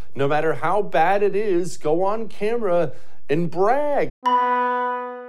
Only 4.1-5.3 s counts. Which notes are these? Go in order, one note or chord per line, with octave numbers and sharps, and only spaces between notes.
B3 B5